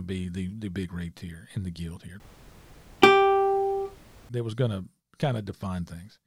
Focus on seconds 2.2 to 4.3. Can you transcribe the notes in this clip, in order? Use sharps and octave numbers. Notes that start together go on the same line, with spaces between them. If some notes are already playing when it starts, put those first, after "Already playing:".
G4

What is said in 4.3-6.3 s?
That was going to kind of define things.